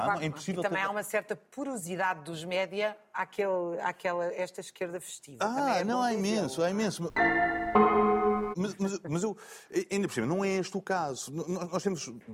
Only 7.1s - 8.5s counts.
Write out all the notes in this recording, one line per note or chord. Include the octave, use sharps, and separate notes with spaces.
F5 A6 B6
G#3 F#5 C6 D#6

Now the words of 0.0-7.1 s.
dá, não, é impossível... E também ter- há uma certa porosidade dos média àquele, àquela, esta esquerda festiva. Ah, é não, dizê-lo. imenso, há imenso.